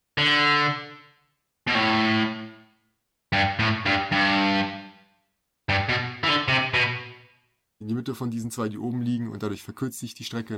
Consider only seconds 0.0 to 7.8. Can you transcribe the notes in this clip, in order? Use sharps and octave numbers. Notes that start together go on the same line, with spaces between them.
D3
B2
A2
G2
A2
G2
G2
G2
B2
E3
D3
C3
B2